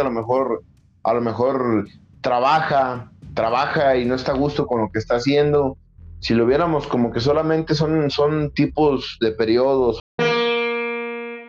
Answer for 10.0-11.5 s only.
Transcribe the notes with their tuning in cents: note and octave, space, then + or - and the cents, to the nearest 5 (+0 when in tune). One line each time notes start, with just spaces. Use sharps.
A#3 +20